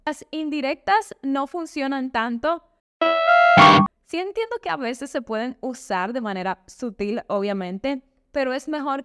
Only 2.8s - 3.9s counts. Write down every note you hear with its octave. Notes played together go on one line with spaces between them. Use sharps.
E5
F5
G2 D#3 G5 C#6 D6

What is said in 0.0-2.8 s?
Las indirectas no funcionan tanto